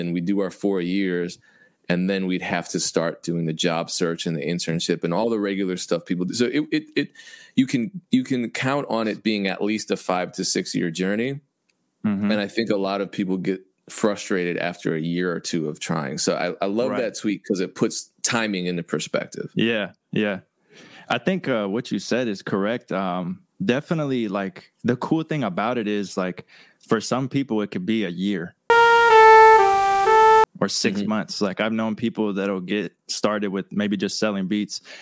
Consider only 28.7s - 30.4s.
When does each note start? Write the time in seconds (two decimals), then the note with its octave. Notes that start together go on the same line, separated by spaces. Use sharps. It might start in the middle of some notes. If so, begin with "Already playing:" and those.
Already playing: A#4
29.10 A4
29.58 G4
30.06 A4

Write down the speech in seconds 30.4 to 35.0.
or 6 mm-hmm. months. Like I've known people that'll get started with maybe just selling beats.